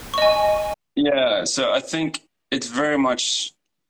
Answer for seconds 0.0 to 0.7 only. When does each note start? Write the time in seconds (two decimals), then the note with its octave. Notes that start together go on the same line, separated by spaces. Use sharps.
0.14 C#6
0.18 D#5
0.22 G#5